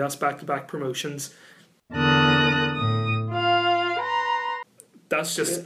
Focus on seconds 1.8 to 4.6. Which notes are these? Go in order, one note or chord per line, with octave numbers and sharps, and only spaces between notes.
E2 D3 A#4 A5 D#6 F#6
A2 D#6
F4 F5
B4 A#5 C6